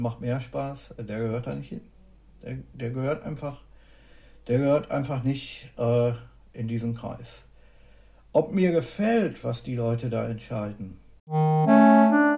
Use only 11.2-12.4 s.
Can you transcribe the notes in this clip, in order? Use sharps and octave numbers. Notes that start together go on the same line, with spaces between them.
D#3
A3 C#4
D4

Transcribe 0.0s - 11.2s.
macht mehr Spaß, der gehört da nicht hin. Der, der gehört einfach, der gehört einfach nicht äh, in diesen Kreis. Ob mir gefällt, was die Leute da entscheiden